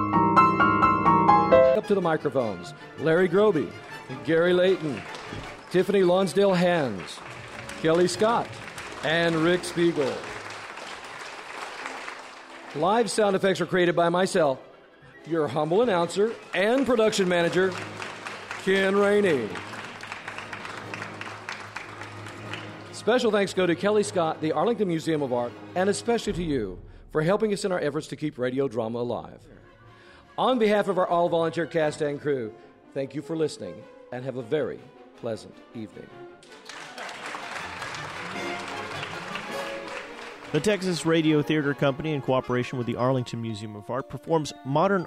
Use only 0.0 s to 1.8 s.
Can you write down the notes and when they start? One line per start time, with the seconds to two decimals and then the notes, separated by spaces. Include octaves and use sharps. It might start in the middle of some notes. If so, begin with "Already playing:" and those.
Already playing: G#2 C6 C#6 E6
0.13 E3 G3 A#5 C#6
0.37 C6 E6
0.60 G#2 C#6 F6
0.82 C6 E6
1.05 E3 G3 A#5 C#6
1.28 G#5 C6
1.52 C5 E5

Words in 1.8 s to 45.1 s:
up to the microphones Larry Groby, Gary Layton, Tiffany Lonsdale Hands, Kelly Scott, and Rick Spiegel. Live sound effects are created by myself, your humble announcer and production manager, Ken Rainey. Special thanks go to Kelly Scott, the Arlington Museum of Art, and especially to you for helping us in our efforts to keep radio drama alive. On behalf of our all volunteer cast and crew, thank you for listening and have a very pleasant evening. The Texas Radio Theater Company, in cooperation with the Arlington Museum of Art, performs modern